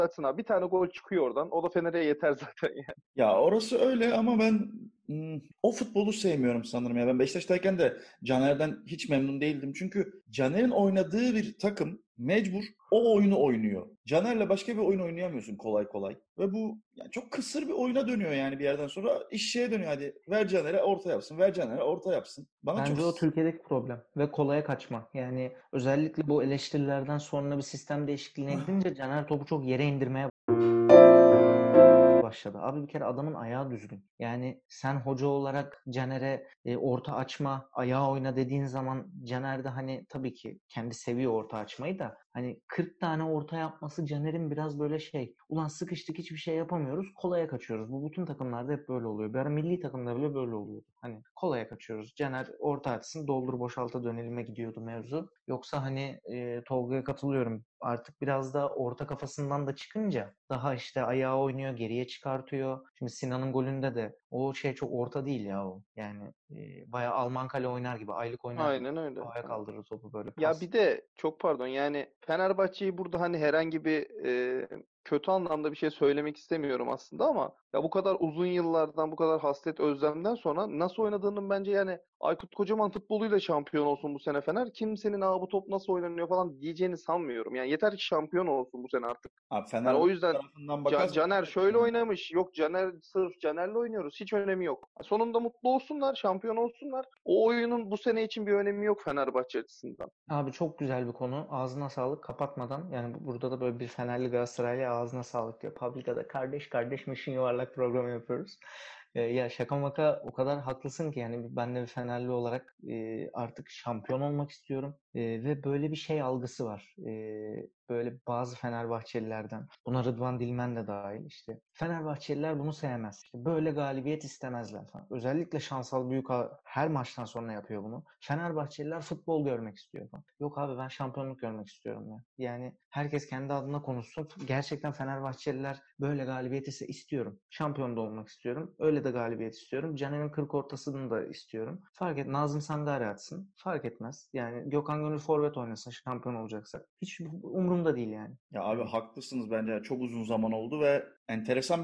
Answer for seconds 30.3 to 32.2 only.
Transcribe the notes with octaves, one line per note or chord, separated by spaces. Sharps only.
A#2
F3 C4 E4 D5
A#2
F3 C4 E4